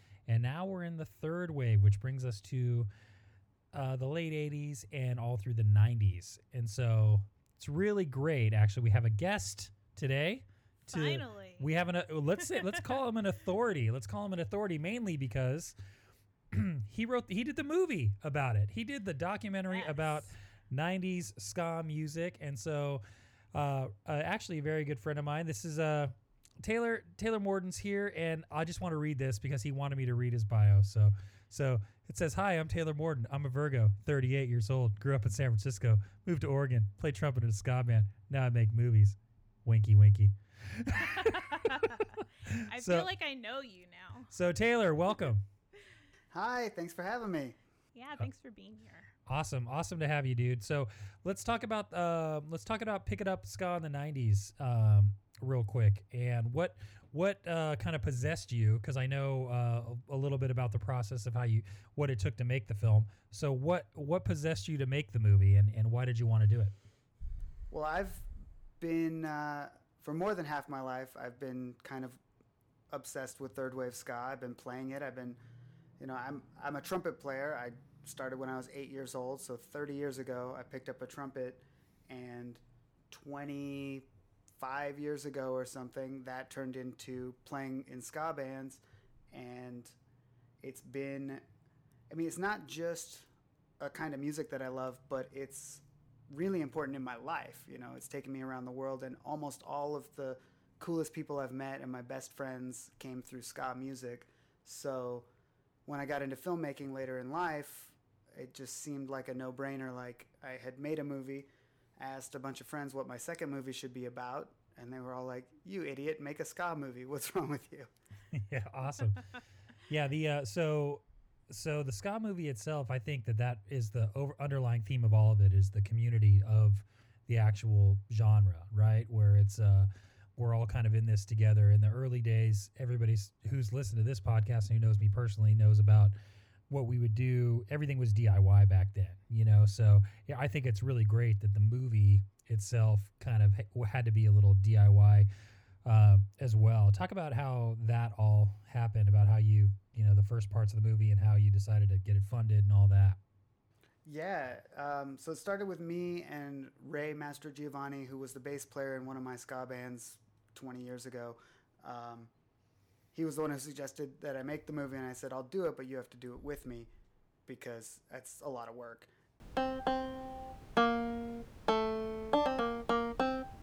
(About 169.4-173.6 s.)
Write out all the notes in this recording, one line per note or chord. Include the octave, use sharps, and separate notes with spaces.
C4
C4
A#3
A3
D4
C4
A#3
A#3
C4